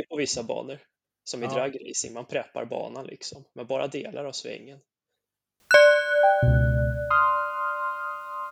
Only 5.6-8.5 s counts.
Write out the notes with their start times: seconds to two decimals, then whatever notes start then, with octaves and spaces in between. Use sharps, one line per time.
5.71 D5 F#6
6.23 G5
6.42 C#2 B2
7.10 C6 D#6 F6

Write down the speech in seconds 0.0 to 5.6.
på vissa banor. Som i Ja. dragracing, man preppar banan liksom. Men bara delar av svängen.